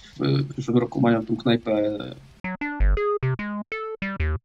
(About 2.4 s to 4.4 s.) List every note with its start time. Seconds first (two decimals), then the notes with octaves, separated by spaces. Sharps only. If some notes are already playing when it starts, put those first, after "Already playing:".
2.44 F#3
2.61 D4
2.80 G1
2.97 G#4
3.23 C3
3.39 G#3
3.72 A4
4.02 G3
4.20 D#2